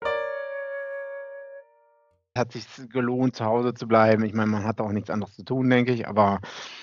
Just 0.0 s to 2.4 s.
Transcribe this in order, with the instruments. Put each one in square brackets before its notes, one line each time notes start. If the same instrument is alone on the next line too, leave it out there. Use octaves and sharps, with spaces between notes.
[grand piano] A#4 D5 [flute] C#5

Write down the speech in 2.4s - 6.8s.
Hat sich gelohnt, zu Hause zu bleiben? Ich meine, man hat auch nichts anderes zu tun, denke ich, aber